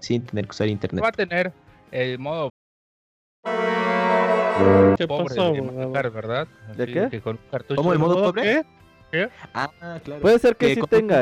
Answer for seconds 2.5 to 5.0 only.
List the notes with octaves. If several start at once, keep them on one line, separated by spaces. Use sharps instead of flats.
F#3 A3 A#3 B4 E5
G2 B2 G#3 A#3